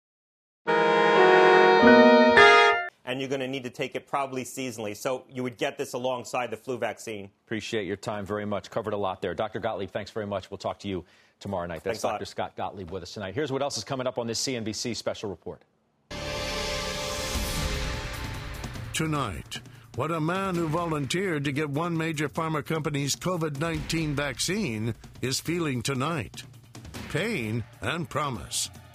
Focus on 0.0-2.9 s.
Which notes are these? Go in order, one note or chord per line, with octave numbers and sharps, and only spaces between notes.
E3 F3 G#3 A#4
F#4
A#3 B3 D#5 F#6
G#4 F5 A6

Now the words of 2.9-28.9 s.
and you're going to need to take it probably seasonally. So you would get this alongside the flu vaccine. Appreciate your time very much. Covered a lot there. Dr. Gottlieb, thanks very much. We'll talk to you tomorrow night. That's Dr. Scott Gottlieb with us tonight. Here's what else is coming up on this CNBC special report. Tonight. What a man who volunteered to get one major pharma company's COVID 19 vaccine is feeling tonight. Pain and promise.